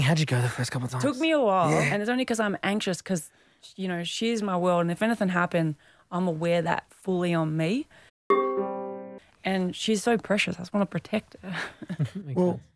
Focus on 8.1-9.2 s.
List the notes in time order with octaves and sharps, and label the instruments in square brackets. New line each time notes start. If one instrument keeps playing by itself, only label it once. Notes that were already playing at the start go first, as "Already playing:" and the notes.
[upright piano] C4 [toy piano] G4
[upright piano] G3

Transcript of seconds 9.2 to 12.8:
and she's so precious. I just want to protect her. Well, sense.